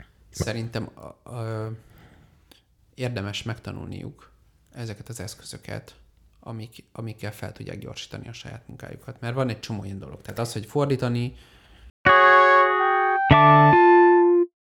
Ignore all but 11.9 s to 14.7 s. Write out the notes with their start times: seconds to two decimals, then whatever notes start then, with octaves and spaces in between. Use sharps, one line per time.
12.06 F#4 G#4 C#5
12.80 G5
13.31 D3 E5 A5 D6
13.73 F4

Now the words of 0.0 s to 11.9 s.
szerintem a, a, érdemes megtanulniuk ezeket az eszközöket, amik, amikkel fel tudják gyorsítani a saját munkájukat. Mert van egy csomó ilyen dolog. Tehát az, hogy fordítani,